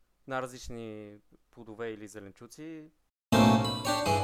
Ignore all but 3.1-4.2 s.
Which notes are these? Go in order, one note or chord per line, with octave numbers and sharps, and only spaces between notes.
B1 A2 A3 A#3 C#4 C5
B5
D4 G4 C#5
G2 E3 G#4